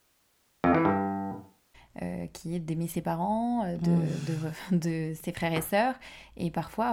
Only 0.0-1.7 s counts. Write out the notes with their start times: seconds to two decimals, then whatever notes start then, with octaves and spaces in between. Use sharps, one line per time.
0.64 F2
0.75 E3
0.85 G2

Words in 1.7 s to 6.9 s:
Euh, qui est d'aimer ses parents, euh, de, de, ses frères et sœurs, et parfois